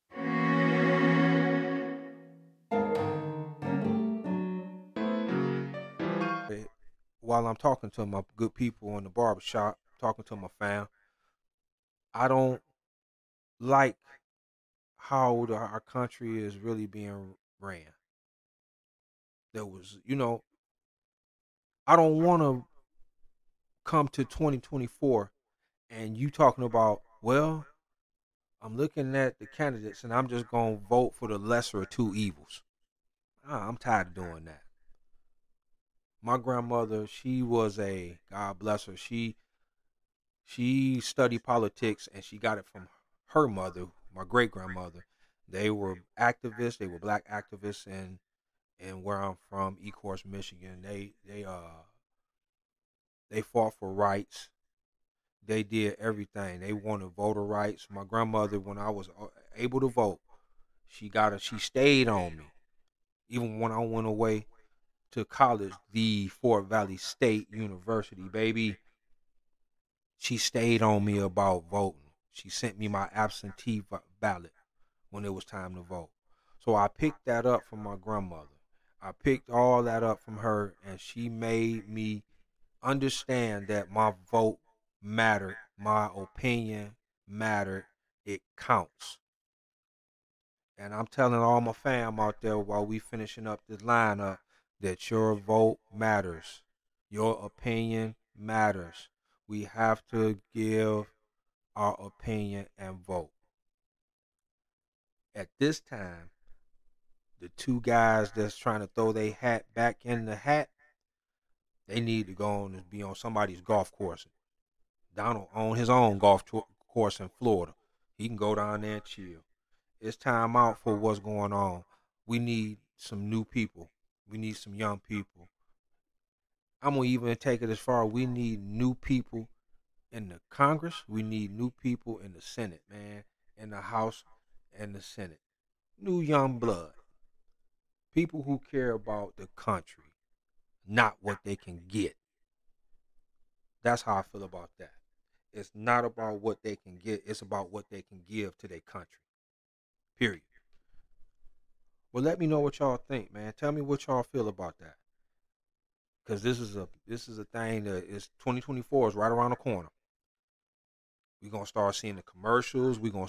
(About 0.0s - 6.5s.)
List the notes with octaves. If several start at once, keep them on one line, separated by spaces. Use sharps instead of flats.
E3 A#3 B3 C#4 F#4
D#2 G#3 B3 A#4 F5 A5
D3 D#3
D3 G3 A#3 C#4
A3 G4
F#3 D4
A3 B3 E4 C5
C#3 F#3 A#3
D5
E3 F3 G3 E4
F5 C#6 G6 D#7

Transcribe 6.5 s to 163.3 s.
it while I'm talking to my good people in the barbershop, talking to my fam, I don't like how our country is really being ran. There was, you know, I don't want to come to 2024 and you talking about, well, I'm looking at the candidates and I'm just going to vote for the lesser of two evils. Ah, I'm tired of doing that my grandmother, she was a God bless her. She she studied politics and she got it from her mother, my great grandmother. They were activists. They were black activists and and where I'm from, Ecorse, Michigan. They they uh they fought for rights. They did everything. They wanted voter rights. My grandmother, when I was uh, able to vote, she got a she stayed on me, even when I went away to college, the Fort Valley State University, baby. She stayed on me about voting. She sent me my absentee ballot when it was time to vote. So I picked that up from my grandmother. I picked all that up from her, and she made me understand that my vote mattered, my opinion mattered, it counts. And I'm telling all my fam out there while we finishing up this lineup, that your vote matters. Your opinion matters. We have to give our opinion and vote. At this time, the two guys that's trying to throw their hat back in the hat, they need to go on and be on somebody's golf course. Donald on his own golf course in Florida. He can go down there and chill. It's time out for uh-huh. what's going on. We need some new people. We need some young people. I'm gonna even take it as far. We need new people in the Congress. We need new people in the Senate, man, in the House and the Senate. New young blood. People who care about the country, not what they can get. That's how I feel about that. It's not about what they can get, it's about what they can give to their country. Period. Well, let me know what y'all think, man. Tell me what y'all feel about that. Cause this is a this is a thing that is 2024 is right around the corner. We're gonna start seeing the commercials. We're gonna